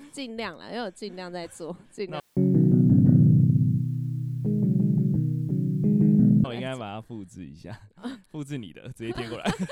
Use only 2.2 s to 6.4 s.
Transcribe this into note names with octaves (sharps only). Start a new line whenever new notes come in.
C#3 F#3
B2 D#3
B2
G#2 C#3
B2 D#3
D#3 G#3
C#3 F#3
D#3 G#3
C#3 F#3
B2 D#3
C#3 F#3
D#3 G#3
D#3 G#3
B2 D#3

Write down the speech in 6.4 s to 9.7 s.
那我应该把它复制一下，复制你的，直接贴过来。